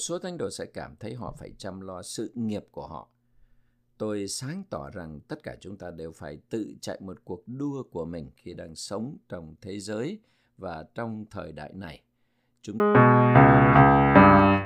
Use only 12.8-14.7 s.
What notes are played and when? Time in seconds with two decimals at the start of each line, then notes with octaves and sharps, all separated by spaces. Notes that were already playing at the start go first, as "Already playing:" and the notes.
Already playing: G#3
12.95 B2
13.35 C#2
13.75 C#2
14.15 G2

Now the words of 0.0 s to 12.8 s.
số thánh đồ sẽ cảm thấy họ phải chăm lo sự nghiệp của họ Tôi sáng tỏ rằng tất cả chúng ta đều phải tự chạy một cuộc đua của mình khi đang sống trong thế giới và trong thời đại này. Chúng